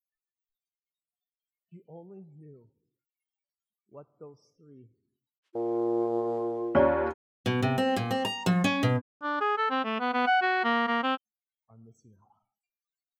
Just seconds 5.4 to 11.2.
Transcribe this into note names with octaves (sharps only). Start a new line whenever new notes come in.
A#2 F4
D#2 C#4 C#5 D5 A#5
B2
C3
C4
A#2
C4
A#5
F3
C#4
B2
D4
G#4
A4
C4
A3
B3
B3
F#5
F#4
A#3
A#3
C4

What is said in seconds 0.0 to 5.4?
If you only knew what those three